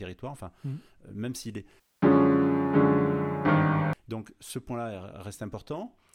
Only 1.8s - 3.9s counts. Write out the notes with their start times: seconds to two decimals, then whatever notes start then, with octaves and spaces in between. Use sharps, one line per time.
2.02 F#2 D3 F3 G#3 C#4
2.73 F#2 D3 F3 G#3 C#4
3.45 G#1 G2 D#3